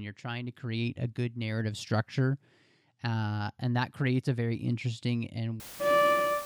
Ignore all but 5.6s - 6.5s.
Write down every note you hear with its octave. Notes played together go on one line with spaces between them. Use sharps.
D5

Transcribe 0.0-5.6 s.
you're trying to create a good narrative structure. Uh, and that creates a very interesting and